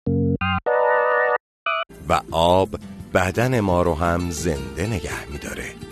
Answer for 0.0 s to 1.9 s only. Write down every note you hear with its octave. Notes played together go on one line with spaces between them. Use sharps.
F#2 C#3 A#3
F#2 G5 C6 D#6 F6
B4 D5 D#5 F#5 A5 A#5
E5 D6 D#6 F#6